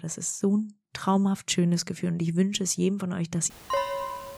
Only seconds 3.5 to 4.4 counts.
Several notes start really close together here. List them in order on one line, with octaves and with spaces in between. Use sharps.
C6 C#5 B5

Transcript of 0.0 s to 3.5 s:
Das ist so ein traumhaft schönes Gefühl und ich wünsche es jedem von euch, dass